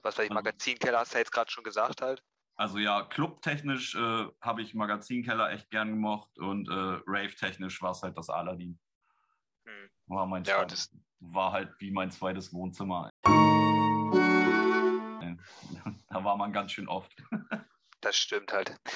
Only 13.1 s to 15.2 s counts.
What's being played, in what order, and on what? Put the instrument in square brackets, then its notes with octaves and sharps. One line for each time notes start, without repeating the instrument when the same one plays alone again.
[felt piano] A2 D#3 [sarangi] A#5 [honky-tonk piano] C#6
[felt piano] F#3 D4 [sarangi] A3 [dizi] F#4
[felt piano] E4